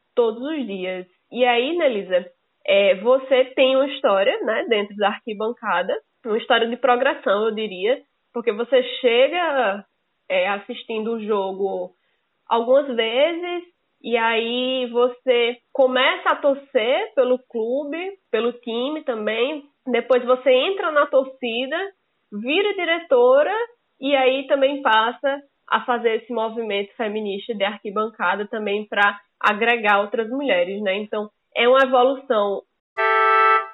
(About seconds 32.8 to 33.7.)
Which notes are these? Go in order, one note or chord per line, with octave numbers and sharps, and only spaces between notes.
G4 A4 E5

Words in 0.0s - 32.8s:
todos os dias. E aí, Nelisa, é, você tem uma história né, dentro da arquibancada, uma história de progressão, eu diria, porque você chega é, assistindo o jogo algumas vezes e aí você começa a torcer pelo clube, pelo time também. Depois você entra na torcida, vira diretora e aí também passa a fazer esse movimento feminista de arquibancada também para agregar outras mulheres, né? Então é uma evolução